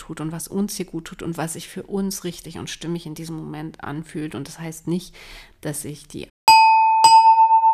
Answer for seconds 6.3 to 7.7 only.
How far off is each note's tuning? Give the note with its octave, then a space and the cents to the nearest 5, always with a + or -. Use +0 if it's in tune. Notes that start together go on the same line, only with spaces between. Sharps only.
A5 +15
A5 +30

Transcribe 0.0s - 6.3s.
tut und was uns hier gut tut und was sich für uns richtig und stimmig in diesem Moment anfühlt. Und das heißt nicht, dass ich die